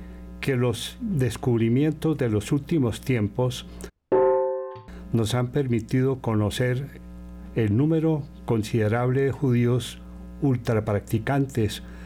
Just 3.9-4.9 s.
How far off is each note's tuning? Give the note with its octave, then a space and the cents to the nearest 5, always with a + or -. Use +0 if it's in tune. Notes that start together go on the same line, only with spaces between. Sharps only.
G4 -45 C5 +10 A5 +0